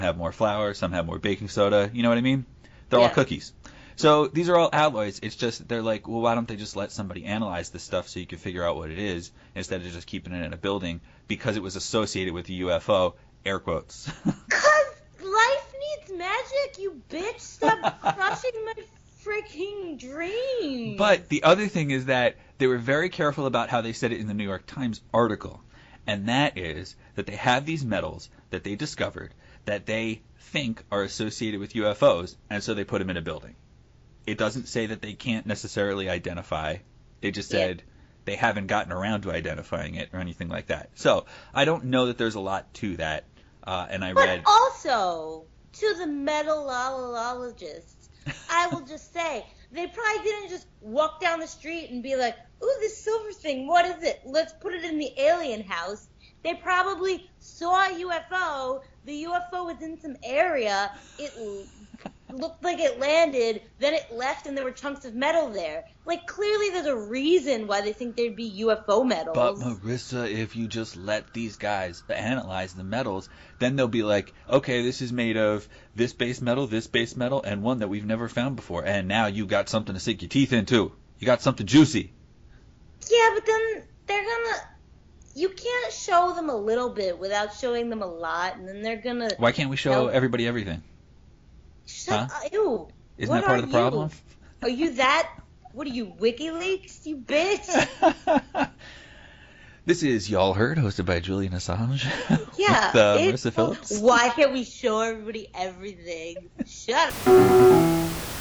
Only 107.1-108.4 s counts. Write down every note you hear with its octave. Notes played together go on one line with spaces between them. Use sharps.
B2
G2
B2
B2
E3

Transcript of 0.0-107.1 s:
have more flour, some have more baking soda. You know what I mean? They're all cookies. So these are all alloys. It's just they're like, well, why don't they just let somebody analyze this stuff so you can figure out what it is instead of just keeping it in a building because it was associated with the UFO. Air quotes. Needs magic, you bitch. Stop crushing my freaking dream. But the other thing is that they were very careful about how they said it in the New York Times article. And that is that they have these metals that they discovered that they think are associated with UFOs, and so they put them in a building. It doesn't say that they can't necessarily identify. They just Yeah. said they haven't gotten around to identifying it or anything like that. So I don't know that there's a lot to that. Uh, and I But read. also, to the metallurgists, I will just say, they probably didn't just walk down the street and be like, ooh, this silver thing, what is it? Let's put it in the alien house. They probably saw a UFO, the UFO was in some area, it looked like it landed, then it left and there were chunks of metal there. Like, clearly there's a reason why they think there'd be UFO metals. But Marissa, if you just let these guys analyze the metals, then they'll be like, okay, this is made of this base metal, this base metal, and one that we've never found before. And now you got something to sink your teeth into. You got something juicy. Yeah, but then they're gonna. You can't show them a little bit without showing them a lot, and then they're gonna. Why can't we show everybody everything? Shut Huh? up. Ew. Isn't What that part of the problem? You? Are you that? What are you, WikiLeaks? You bitch. this is Y'all Heard, hosted by Julian Assange. Yeah. with, uh, Marissa Phillips. Why can't we show everybody everything? Shut